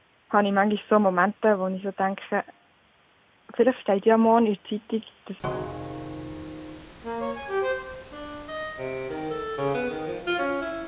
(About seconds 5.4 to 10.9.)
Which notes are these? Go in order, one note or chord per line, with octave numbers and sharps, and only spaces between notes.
F1 A#1 D#2 F#4 G#4 C5 D#5
A#3
C#5
G#5
G4
C5
D4
D#5
C3
D#3
A4
C#3
B3
D#3
F3
F4
C#4
E4